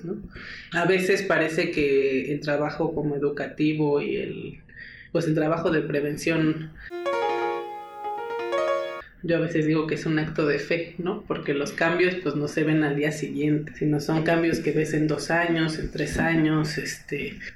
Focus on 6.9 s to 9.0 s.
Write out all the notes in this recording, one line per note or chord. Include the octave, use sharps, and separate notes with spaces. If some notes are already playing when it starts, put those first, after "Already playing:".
Already playing: F4
C#5
A#4
G#4
F4
A#4
G#4
G#4
A#4
A#4
F4
C#5
D#5
C#5